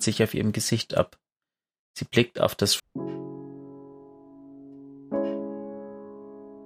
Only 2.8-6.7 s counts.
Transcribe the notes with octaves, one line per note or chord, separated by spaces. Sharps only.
C#3 F#3 E4 G#4
G#3 C#4 E4 C#5